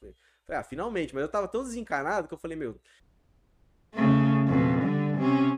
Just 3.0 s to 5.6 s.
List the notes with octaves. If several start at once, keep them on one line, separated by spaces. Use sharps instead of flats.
C#3 A3
F2 B2
D3 G3
C3 C#4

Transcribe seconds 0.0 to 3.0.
Falei, falei, ah, finalmente, mas eu tava tão desencanado que eu falei, meu,